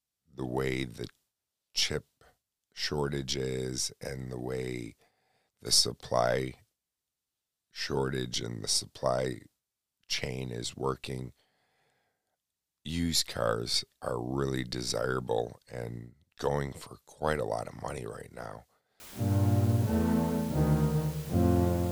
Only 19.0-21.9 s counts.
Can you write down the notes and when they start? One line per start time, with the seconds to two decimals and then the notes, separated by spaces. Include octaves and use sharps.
19.14 G2 A#2
19.84 E2 A3
20.49 D2 D#3
21.27 F2 A2